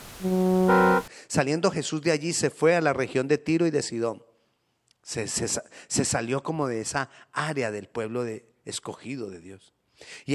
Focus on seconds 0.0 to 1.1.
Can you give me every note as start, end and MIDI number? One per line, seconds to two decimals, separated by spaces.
0.22 0.95 54
0.68 0.98 60
0.68 0.98 70
0.68 0.98 71